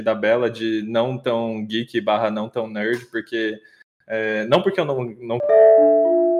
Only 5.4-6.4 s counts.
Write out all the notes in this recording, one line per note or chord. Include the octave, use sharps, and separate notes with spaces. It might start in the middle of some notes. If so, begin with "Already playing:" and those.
Already playing: D5
A4 E5
D4
F4